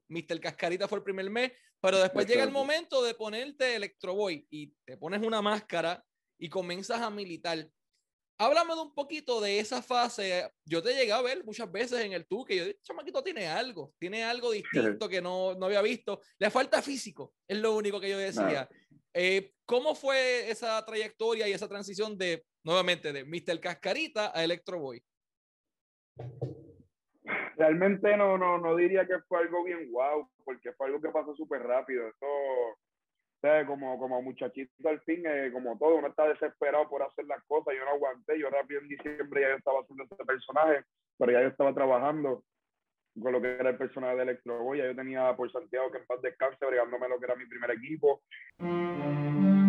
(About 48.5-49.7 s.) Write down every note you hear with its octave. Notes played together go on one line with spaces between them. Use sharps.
F3
D3
G3